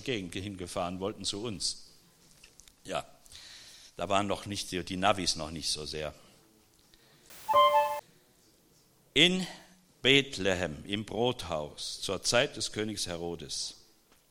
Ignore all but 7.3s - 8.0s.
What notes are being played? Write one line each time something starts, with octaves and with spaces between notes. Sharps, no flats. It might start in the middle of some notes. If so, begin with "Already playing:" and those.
A5
D5 C6
A5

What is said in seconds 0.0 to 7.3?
Gegend hingefahren, wollten zu uns. Ja, da waren noch nicht die Navis noch nicht so sehr.